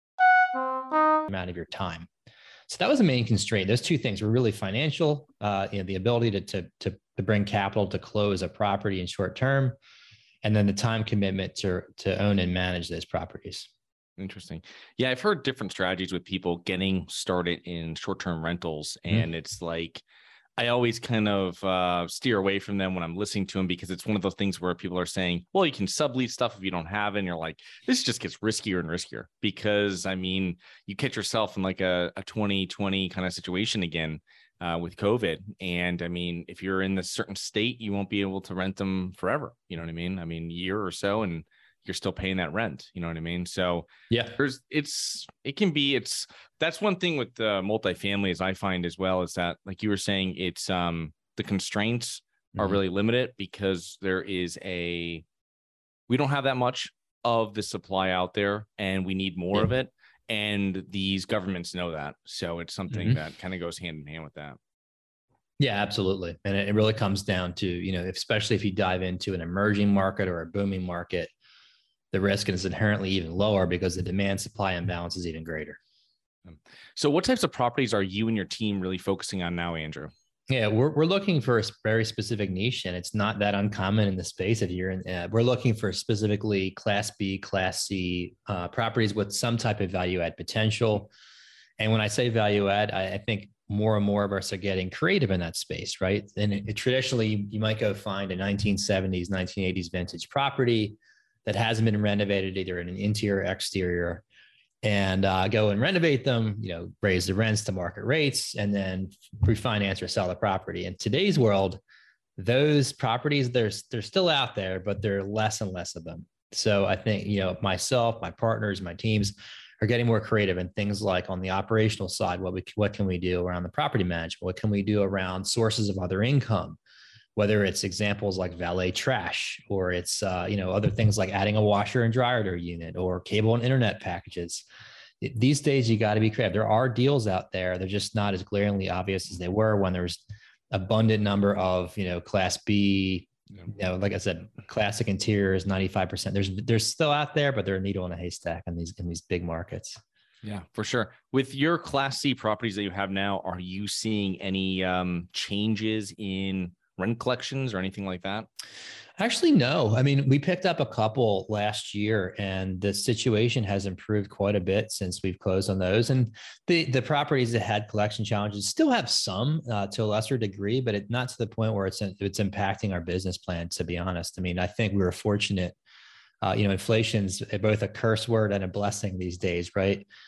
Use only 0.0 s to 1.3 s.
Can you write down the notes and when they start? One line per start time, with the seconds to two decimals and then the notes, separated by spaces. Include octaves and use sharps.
0.20 F#5
0.55 C4
0.92 D#4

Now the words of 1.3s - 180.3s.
amount of your time. So that was the main constraint. Those two things were really financial, uh, you know, the ability to, to, to, to bring capital to close a property in short term, and then the time commitment to, to own and manage those properties. Interesting. Yeah, I've heard different strategies with people getting started in short term rentals. Mm-hmm. And mm-hmm. it's like, I always kind of uh, steer away from them when I'm listening to them because it's one of those things where people are saying, well, you can sublease stuff if you don't have it. And you're like, this just gets riskier and riskier because I mean, you catch yourself in like a, a 2020 kind of situation again uh, with COVID. And I mean, if you're in a certain state, you won't be able to rent them forever. You know what I mean? I mean, year or so. And you're still paying that rent. You know what I mean? So yeah, there's it's it can be it's that's one thing with the multifamily as I find as well is that like you were saying it's um the constraints are mm-hmm. really limited because there is a we don't have that much of the supply out there and we need more yeah. of it and these governments know that so it's something mm-hmm. that kind of goes hand in hand with that yeah, absolutely. And it really comes down to, you know, especially if you dive into an emerging market or a booming market, the risk is inherently even lower because the demand supply imbalance is even greater. So, what types of properties are you and your team really focusing on now, Andrew? Yeah, we're, we're looking for a very specific niche, and it's not that uncommon in the space. If you're in, uh, we're looking for specifically Class B, Class C uh, properties with some type of value add potential. And when I say value add, I, I think more and more of us are getting creative in that space, right? And it, it, traditionally, you might go find a 1970s, 1980s vintage property that hasn't been renovated either in an interior or exterior and uh, go and renovate them, you know, raise the rents to market rates and then refinance or sell the property. In today's world, those properties, they're, they're still out there, but there are less and less of them. So I think, you know, myself, my partners, my teams are getting more creative in things like on the operational side, what we, what can we do around the property management? What can we do around sources of other income? Whether it's examples like valet trash or it's uh, you know other things like adding a washer and dryer to a unit or cable and internet packages. These days you got to be creative. There are deals out there. They're just not as glaringly obvious as they were when there's abundant number of you know class b you know like i said classic interiors 95% there's there's still out there but they're a needle in a haystack in these in these big markets. Yeah, for sure. With your Class C properties that you have now, are you seeing any um, changes in rent collections or anything like that? Actually, no. I mean, we picked up a couple last year, and the situation has improved quite a bit since we've closed on those. And the the properties that had collection challenges still have some uh, to a lesser degree, but it, not to the point where it's it's impacting our business plan. To be honest, I mean, I think we were fortunate. Uh, you know, inflation's both a curse word and a blessing these days, right?